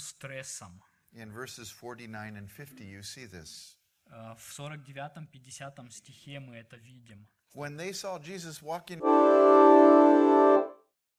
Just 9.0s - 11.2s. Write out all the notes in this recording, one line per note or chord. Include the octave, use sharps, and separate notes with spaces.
D4 E4 G4 A4 C5 D5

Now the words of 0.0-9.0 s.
стрессом. In verses 49 and 50, you see this. Э, В 49-50 стихе мы это видим. When they saw Jesus walking